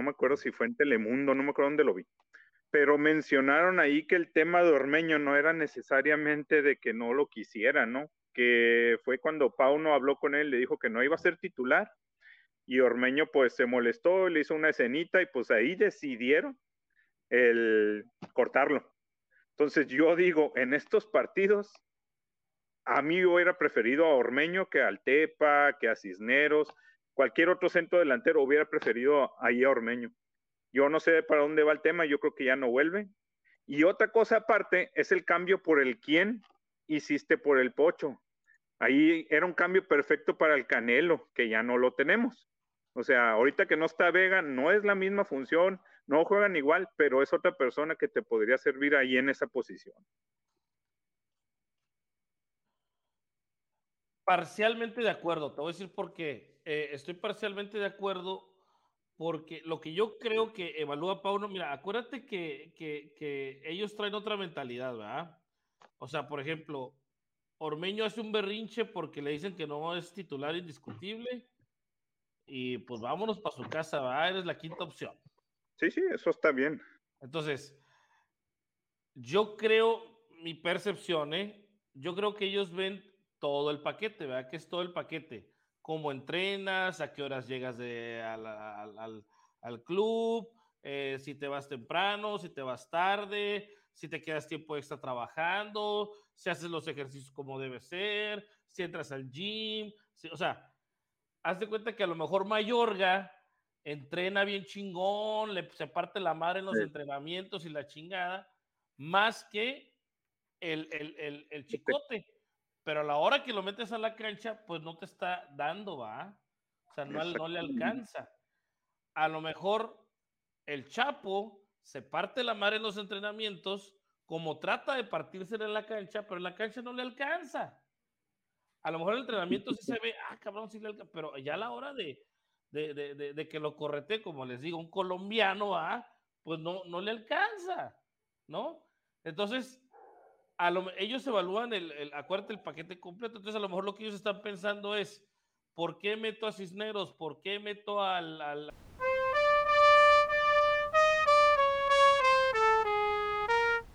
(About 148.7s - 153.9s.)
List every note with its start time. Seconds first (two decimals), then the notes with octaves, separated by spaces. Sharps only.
149.01 C5
149.33 D5
149.65 D5
150.29 D5
150.93 D#5
151.24 D5
151.56 C#5
151.88 C#5
152.20 C5
152.52 A4
152.84 G#4
153.47 A#4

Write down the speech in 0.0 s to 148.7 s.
me acuerdo si fue en Telemundo, no me acuerdo dónde lo vi, pero mencionaron ahí que el tema de Ormeño no era necesariamente de que no lo quisiera, ¿no? Que fue cuando Pauno habló con él, le dijo que no iba a ser titular y Ormeño pues se molestó, le hizo una escenita y pues ahí decidieron el cortarlo. Entonces yo digo, en estos partidos a mí hubiera preferido a Ormeño que al Tepa, que a Cisneros, cualquier otro centro delantero hubiera preferido ahí a Ormeño. Yo no sé para dónde va el tema, yo creo que ya no vuelve. Y otra cosa aparte es el cambio por el quién hiciste por el Pocho. Ahí era un cambio perfecto para el Canelo, que ya no lo tenemos. O sea, ahorita que no está Vega, no es la misma función, no juegan igual, pero es otra persona que te podría servir ahí en esa posición. Parcialmente de acuerdo, te voy a decir por qué. Eh, estoy parcialmente de acuerdo porque lo que yo creo que evalúa Pauno, mira, acuérdate que, que ellos traen otra mentalidad, ¿verdad? O sea, por ejemplo, Ormeño hace un berrinche porque le dicen que no es titular indiscutible y pues vámonos para su casa, ¿va? eres la quinta opción. Sí, sí, eso está bien. Entonces, yo creo, mi percepción, ¿eh? yo creo que ellos ven todo el paquete, ¿verdad? Que es todo el paquete. Cómo entrenas, a qué horas llegas de, al, club, eh, si te vas temprano, si te vas tarde, si te quedas tiempo extra trabajando, si haces los ejercicios como debe ser, si entras al gym, o sea, haz de cuenta que a lo mejor Mayorga entrena bien chingón, le, se parte la madre en los entrenamientos y la chingada, más que el, el, chicote. Pero a la hora que lo metes a la cancha, pues no te está dando, va. O sea, no, no le alcanza. A lo mejor el Chapo se parte la madre en los entrenamientos, como trata de partirse en la cancha, pero en la cancha no le alcanza. A lo mejor el entrenamiento sí se ve, ah, cabrón, sí le alcanza, pero ya a la hora de, de, que lo correte, como les digo, un colombiano, ah, pues no, no le alcanza, ¿no? Entonces, a lo, ellos evalúan el, el, acuérdate, el paquete completo, entonces a lo mejor lo que ellos están pensando es, ¿por qué meto a Cisneros? ¿Por qué meto al, al,